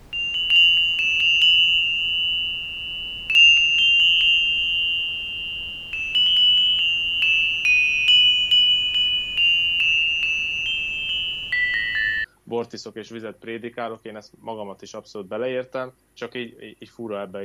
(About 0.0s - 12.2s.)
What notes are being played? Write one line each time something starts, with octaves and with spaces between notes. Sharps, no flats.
F7
F#7
F7
F#7
F7
E7
F7
F#7
E7
F7
E7
G7
F#7
F7
E7
F#7
G7
F#7
F#7
F7
E7
D#7
F#7
F#7
F#7
F7
E7
E7
G7
F#7
B6
A#6
A6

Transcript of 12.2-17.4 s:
bortiszok és vizet prédikálok, én ezt magamat is abszolút beleértem, csak így, így fura ebbe